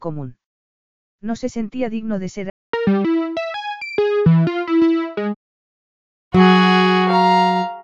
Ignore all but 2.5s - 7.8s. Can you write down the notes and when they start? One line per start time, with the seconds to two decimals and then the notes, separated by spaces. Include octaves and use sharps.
2.73 A#4
2.87 G3
3.05 E4
3.37 E5
3.54 G#5
3.81 D7
3.98 G#4
4.26 E3
4.47 F4
4.67 E4
4.82 E4
5.17 G#3
6.34 F#3 F#4 G#4
7.09 F5 A#5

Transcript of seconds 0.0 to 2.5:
común. No se sentía digno de ser